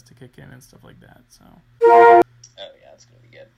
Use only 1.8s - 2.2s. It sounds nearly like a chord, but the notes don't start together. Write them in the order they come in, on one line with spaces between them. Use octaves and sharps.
A#4 F4 G5